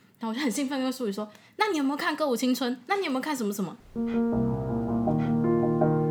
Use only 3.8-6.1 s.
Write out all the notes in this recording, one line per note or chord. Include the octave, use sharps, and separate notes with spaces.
A#3
A#3
C2
A#2
A#2
A#2
D#3
A#3
F4
D#3
D#3